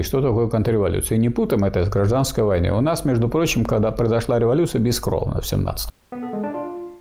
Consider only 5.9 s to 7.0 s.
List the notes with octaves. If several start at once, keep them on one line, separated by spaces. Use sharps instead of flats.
B3
A4
G#3
D4
F4